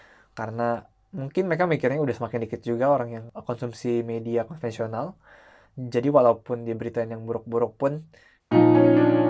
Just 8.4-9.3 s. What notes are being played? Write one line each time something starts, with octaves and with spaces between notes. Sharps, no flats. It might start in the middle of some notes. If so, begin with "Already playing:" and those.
A#2 F3 D#4
C#4
D4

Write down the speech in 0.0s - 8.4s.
Karena mungkin mereka mikirnya udah semakin dikit juga orang yang konsumsi media konvensional. Jadi walaupun diberitain yang buruk-buruk pun